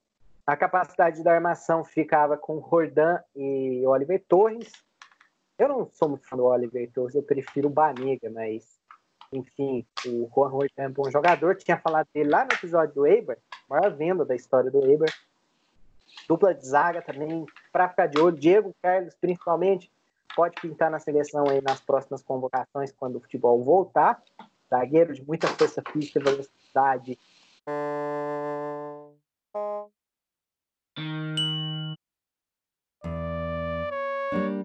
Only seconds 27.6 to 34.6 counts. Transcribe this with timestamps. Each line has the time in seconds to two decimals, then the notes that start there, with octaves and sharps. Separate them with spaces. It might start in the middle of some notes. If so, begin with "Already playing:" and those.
27.68 D3
29.55 G#3
30.98 D#3
31.37 F#7
33.04 E2 D5
33.91 C#5
34.32 G3 A#3 D4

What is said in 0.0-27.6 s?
a, capacidade da armação ficava com Rordan e Oliver Torres. Eu não sou muito fã do Oliver Torres, eu prefiro o Banega, mas enfim, o Juan Rordan é um bom jogador. Tinha falado dele lá no episódio do Eibar, maior venda da história do Eibar. Dupla de zaga também, para ficar de olho. Diego Carlos, principalmente, pode pintar na seleção aí nas próximas convocações, quando o futebol voltar. Zagueiro de muita força física, velocidade,